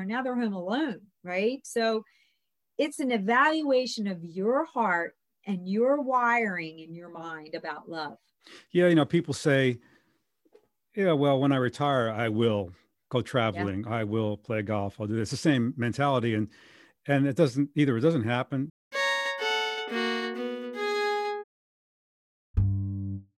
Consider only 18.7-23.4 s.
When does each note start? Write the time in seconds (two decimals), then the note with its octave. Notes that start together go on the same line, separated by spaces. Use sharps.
18.94 C#5 A#5
19.39 A4 F#5
19.90 A#3 F#4
20.36 B3
20.75 G#4 G#5
22.57 G2